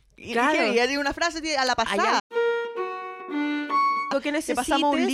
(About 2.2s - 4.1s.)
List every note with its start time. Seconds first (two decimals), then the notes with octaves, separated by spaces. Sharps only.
2.32 A#4
2.77 F#4
3.30 D4
3.72 C#6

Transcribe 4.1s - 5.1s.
algo que Te pasamos un necesites?